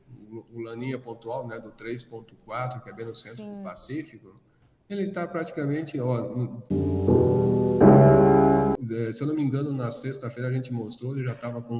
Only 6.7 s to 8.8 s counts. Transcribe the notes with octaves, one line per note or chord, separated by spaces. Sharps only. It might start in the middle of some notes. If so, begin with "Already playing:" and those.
Already playing: F#2 D3 G3 B3 D4
E2 B2 G3
C#2 C#3 G3 C#4 E4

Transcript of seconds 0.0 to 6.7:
o Laninha pontual, né, do 3.4, que é bem no centro Sim. do Pacífico, ele está praticamente, ó,